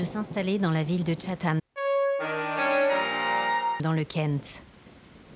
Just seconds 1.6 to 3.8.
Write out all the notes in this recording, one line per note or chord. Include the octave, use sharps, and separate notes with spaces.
C#5
D#3 D4
G3 C#4
A#2 F3 G3 A#5